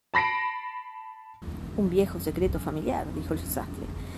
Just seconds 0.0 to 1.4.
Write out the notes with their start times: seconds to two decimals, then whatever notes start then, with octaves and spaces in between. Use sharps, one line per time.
0.14 A5 B5 A#6 C7 D7